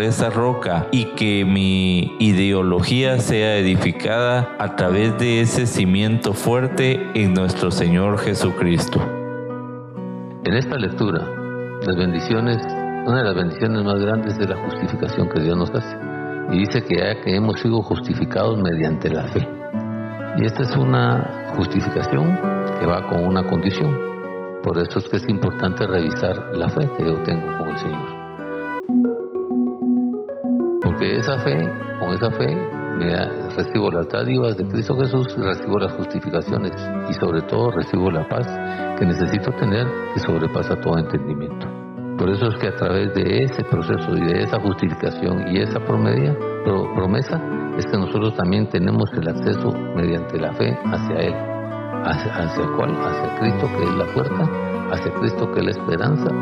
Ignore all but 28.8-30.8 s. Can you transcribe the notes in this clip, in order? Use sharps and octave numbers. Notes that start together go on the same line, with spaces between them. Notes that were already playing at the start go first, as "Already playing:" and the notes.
Already playing: F#4
B3
A#4
F#4
F#4
B3
F#4
B3
B3
G#4
C#5
B3
F4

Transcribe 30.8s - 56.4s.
Porque esa fe, con esa fe, recibo las dádivas de Cristo Jesús, recibo las justificaciones y sobre todo recibo la paz que necesito tener que sobrepasa todo entendimiento. Por eso es que a través de ese proceso y de esa justificación y esa promesa es que nosotros también tenemos el acceso mediante la fe hacia Él. ¿Hacia, hacia cuál? Hacia Cristo que es la puerta, hacia Cristo que es la esperanza